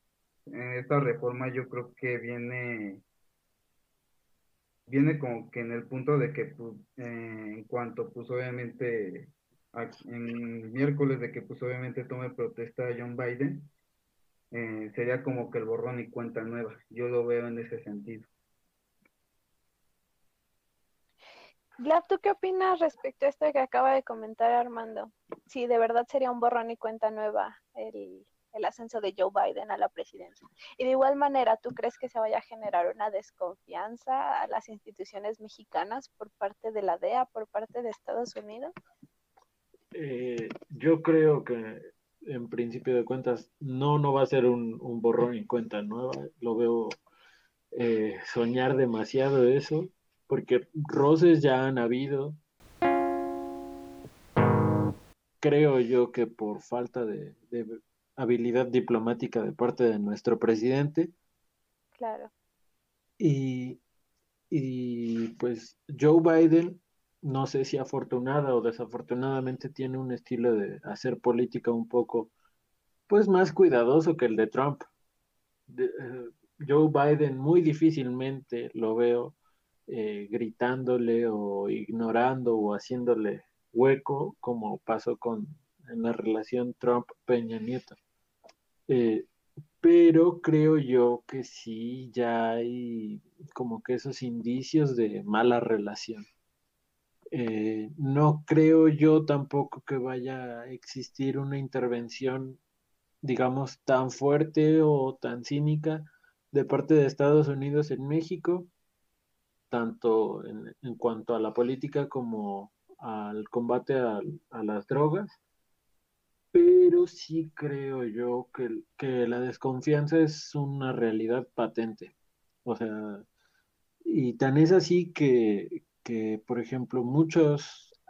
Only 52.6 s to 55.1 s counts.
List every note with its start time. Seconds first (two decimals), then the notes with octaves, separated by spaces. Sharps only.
52.82 C#4 F4
54.37 G#2 B2 D#3